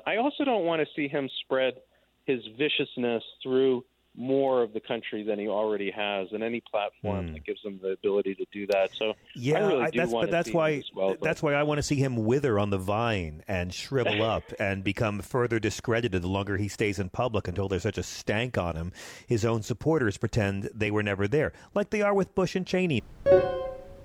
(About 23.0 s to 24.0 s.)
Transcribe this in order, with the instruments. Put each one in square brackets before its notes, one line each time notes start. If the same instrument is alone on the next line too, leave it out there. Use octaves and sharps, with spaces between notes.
[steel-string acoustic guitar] C#5
F#4
C5